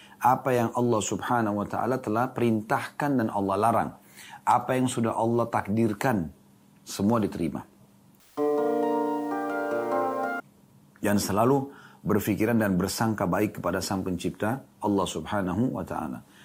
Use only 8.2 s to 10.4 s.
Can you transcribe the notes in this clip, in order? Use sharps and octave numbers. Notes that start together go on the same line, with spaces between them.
D3
A#3
A#5
G4
F5
A#2
C4
F5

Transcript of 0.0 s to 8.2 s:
apa yang Allah subhanahu wa ta'ala telah perintahkan dan Allah larang. Apa yang sudah Allah takdirkan semua diterima.